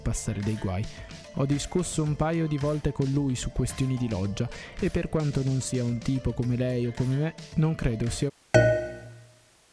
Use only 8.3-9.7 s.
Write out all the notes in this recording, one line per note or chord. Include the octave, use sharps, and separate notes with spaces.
B1 A#2 D#5 F#6 A#6